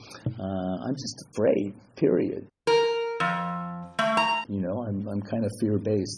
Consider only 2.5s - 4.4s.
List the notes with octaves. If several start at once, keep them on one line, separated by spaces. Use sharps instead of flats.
A#4
F2
A3
A#5